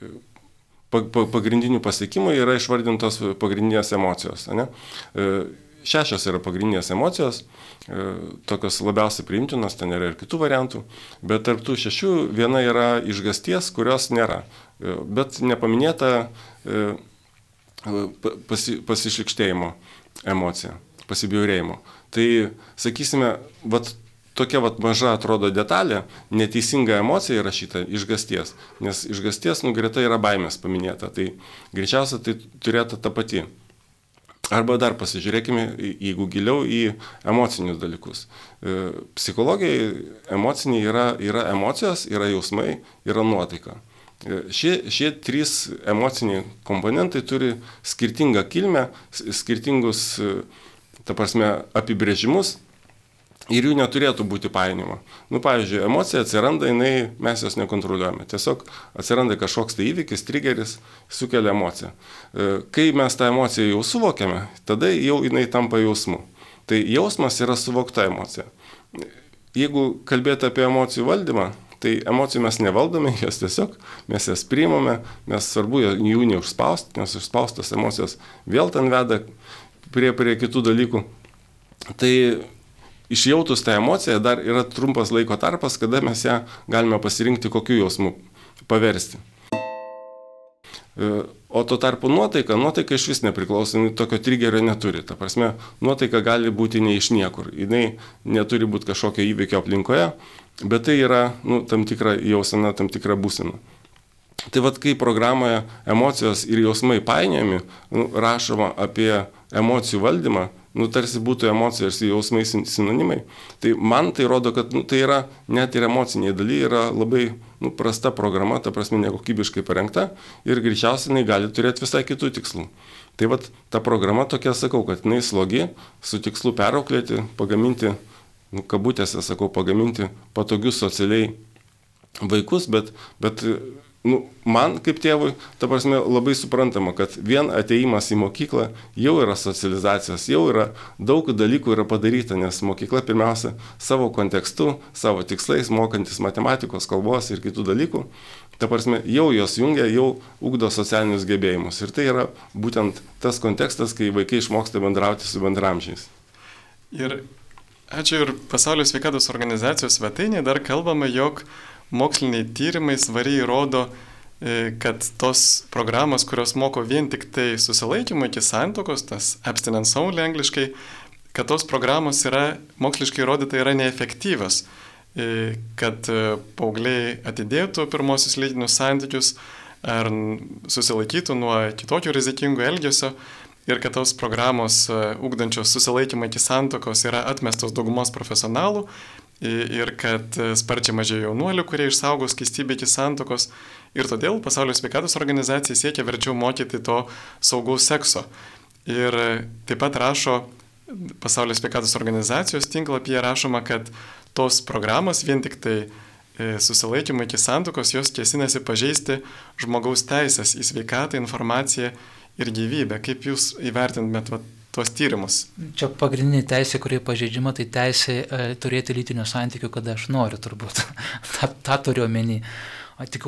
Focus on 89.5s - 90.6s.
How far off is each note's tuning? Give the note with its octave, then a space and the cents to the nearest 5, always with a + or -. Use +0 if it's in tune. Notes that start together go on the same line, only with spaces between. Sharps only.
C5 +0 E5 -45 A5 +10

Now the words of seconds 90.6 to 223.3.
E, o tuo tarpu nuotaika, nuotaika iš vis nepriklauso, tokio trigerio neturi. Ta prasme, nuotaika gali būti ne iš niekur. Jinai neturi būti kažkokio įvykio aplinkoje, bet tai yra nu, tam tikra jausena, tam tikra būsena. Tai vad, kai programoje emocijos ir jausmai painiami, nu, rašoma apie emocijų valdymą, nu, tarsi būtų emocijos ir jausmai sinonimai. Tai man tai rodo, kad nu, tai yra net ir emociniai daly yra labai nu, prasta programa, ta prasme nekokybiškai parengta ir greičiausiai jinai gali turėti visai kitų tikslų. Tai vad ta programa tokia, sakau, kad jinai slogi, su tikslu perauklėti, pagaminti, nu, kabutėse sakau, pagaminti patogius socialiai vaikus, bet, bet nu, man kaip tėvui, ta prasme, labai suprantama, kad vien ateimas į mokyklą jau yra socializacijos, jau yra daug dalykų yra padaryta, nes mokykla pirmiausia savo kontekstu, savo tikslais, mokantis matematikos, kalbos ir kitų dalykų, ta prasme, jau jos jungia, jau ugdo socialinius gebėjimus. Ir tai yra būtent tas kontekstas, kai vaikai išmoksta bendrauti su bendramžiais. Ir ačiū ir Pasaulio sveikatos organizacijos svetainėje dar kalbame, jog moksliniai tyrimai svariai rodo, e, kad tos programos, kurios moko vien tik tai susilaikymą iki santokos, tas abstinence only angliškai, kad tos programos yra moksliškai įrodyta yra neefektyvios, e, kad e, paaugliai atidėtų pirmosius lytinius santykius ar susilaikytų nuo kitokio rizikingo elgesio ir kad tos programos ugdančios susilaikymą iki santokos yra atmestos daugumos profesionalų ir kad sparčiai mažėja jaunuolių, kurie išsaugos skistybę iki santokos. Ir todėl Pasaulio sveikatos organizacija siekia verčiau mokyti to saugaus sekso. Ir taip pat rašo Pasaulio sveikatos organizacijos tinklapyje rašoma, kad tos programos vien tik tai e, susilaikymų iki santokos jos kėsinasi pažeisti žmogaus teisės į sveikatą, informaciją ir gyvybę. Kaip jūs įvertintumėt tuos tyrimus. Čia pagrindinė teisė, kurie pažeidžiama, tai teisė e, turėti lytinių santykių, kada aš noriu turbūt. tą, tą turiu omeny. Tik